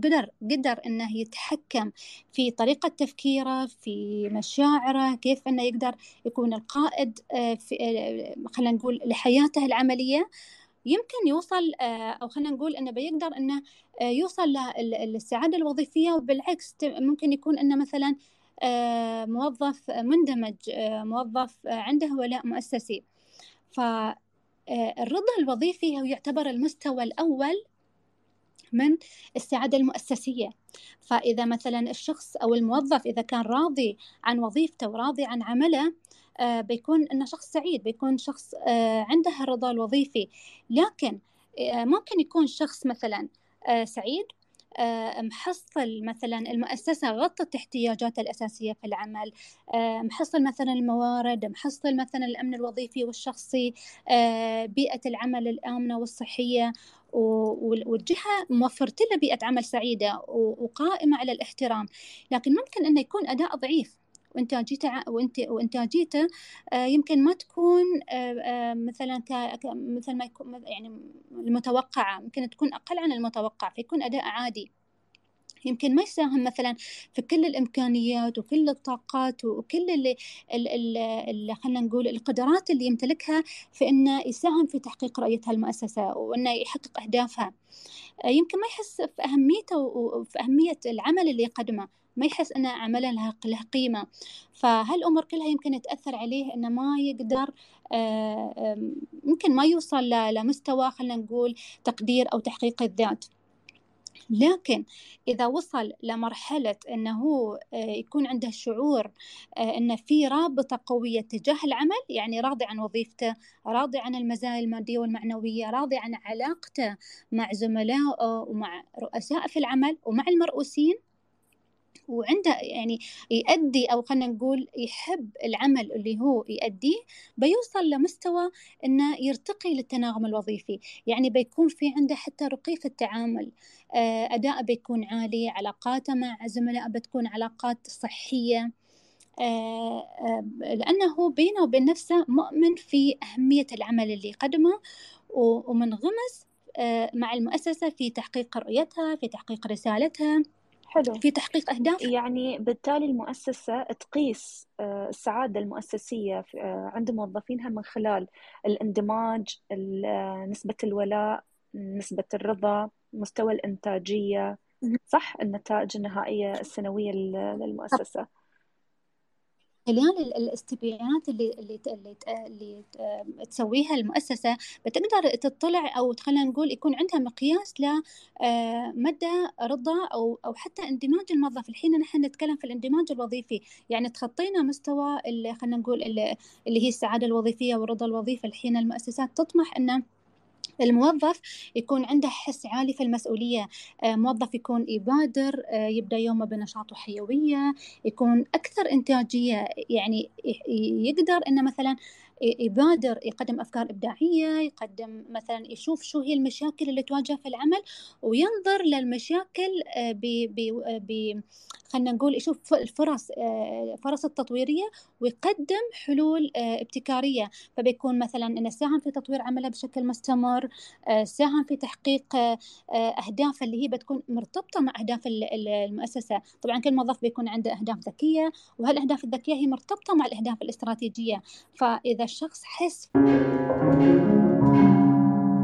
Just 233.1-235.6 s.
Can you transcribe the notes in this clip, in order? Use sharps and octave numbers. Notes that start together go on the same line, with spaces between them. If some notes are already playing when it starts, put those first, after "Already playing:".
C#3 G4
C4
C4
C5
D#3
C#3 C#4
F3
G#3
F3
C#3
G3